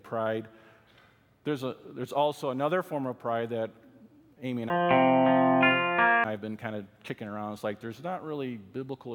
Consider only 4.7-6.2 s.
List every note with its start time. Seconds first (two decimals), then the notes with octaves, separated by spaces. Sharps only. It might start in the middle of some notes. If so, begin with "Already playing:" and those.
Already playing: F3
4.91 C3
5.26 F3
5.63 F4
5.99 A#3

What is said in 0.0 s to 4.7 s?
pride. There's, a, there's also another form of pride that Amy and